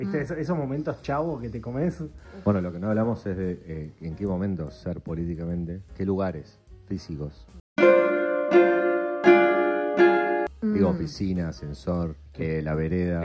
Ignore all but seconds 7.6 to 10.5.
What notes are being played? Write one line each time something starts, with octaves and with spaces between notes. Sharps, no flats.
D4 F4 C5
D4 F4 C5
D4 F4 G#4
D4 F4 G#4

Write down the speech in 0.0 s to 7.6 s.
¿Viste? Mm. Esos, esos momentos chavos que te comes. Bueno, lo que no hablamos es de eh, en qué momento ser políticamente, qué lugares físicos.